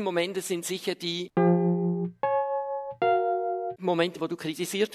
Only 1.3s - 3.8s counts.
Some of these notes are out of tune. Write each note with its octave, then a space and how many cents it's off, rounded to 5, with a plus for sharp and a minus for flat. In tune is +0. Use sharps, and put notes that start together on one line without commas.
F3 +0 G4 +40
C#5 -15 G#5 +35
F#4 +0 A#4 +0 F5 -10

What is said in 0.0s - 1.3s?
Momente sind sicher die